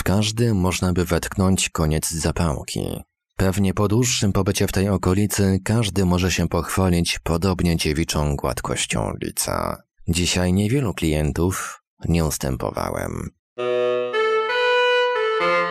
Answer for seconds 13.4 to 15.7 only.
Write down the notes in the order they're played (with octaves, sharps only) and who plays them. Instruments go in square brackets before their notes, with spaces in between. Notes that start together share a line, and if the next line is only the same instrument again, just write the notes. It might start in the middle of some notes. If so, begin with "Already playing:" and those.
[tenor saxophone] B2
A4
B4
A4
F3